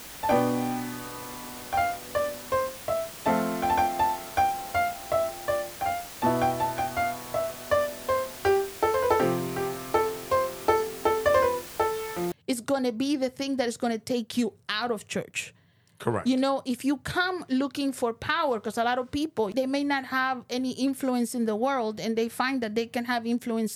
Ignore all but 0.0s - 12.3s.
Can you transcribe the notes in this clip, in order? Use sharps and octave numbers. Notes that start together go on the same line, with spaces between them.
A5
B2 B3 D4 G5
G5
F5
D5
C5
E5
F3 A3 C4 F4 A5
G5
A5
G5
A5
G5
F5
E5
D5
G5
F5
B2 B3 E4 A5
G5
A5
G5
F5
E5
D5
C5
G4
A4
C5
B4
A4
C3 F3 C4 G4
G4
A4
C5
A4
A4
D5
C5
B4
A4
F3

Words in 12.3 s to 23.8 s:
is going to be the thing that is going to take you out of church. Correct. You know, if you come looking for power, because a lot of people, they may not have any influence in the world and they find that they can have influence